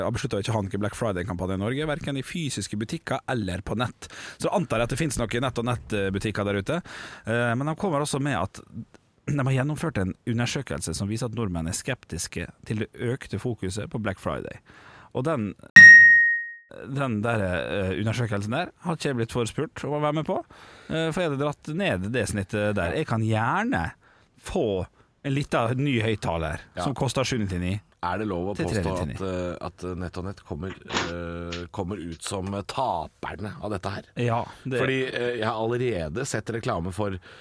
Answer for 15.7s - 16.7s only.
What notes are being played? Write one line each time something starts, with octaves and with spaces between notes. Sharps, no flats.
A#6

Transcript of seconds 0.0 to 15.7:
beslutta å ikke ha noen Black Friday-kampanje i Norge, verken i fysiske butikker eller på nett. Så antar jeg at det finnes noen nett- og nettbutikker der ute, Eh, men de kommer også med at de har gjennomført en undersøkelse som viser at nordmenn er skeptiske til det økte fokuset på Black Friday. Og den,